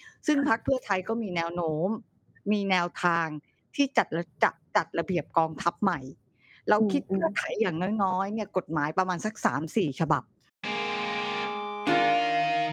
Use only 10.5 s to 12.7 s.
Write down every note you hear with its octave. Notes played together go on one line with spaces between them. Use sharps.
G#3 A#3 C4 D6
D#3 D4 D#4 F4 A#4 F5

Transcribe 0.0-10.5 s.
ซึ่งพรรคเพื่อไทยก็มีแนวโน้มมีแนวทางที่จัดระจัดจัดระเบียบกองทัพใหม่เราคิดเพื่อไขอย่างน้อยๆเนี่ยกฎหมายประมาณสักสามสี่ฉบับ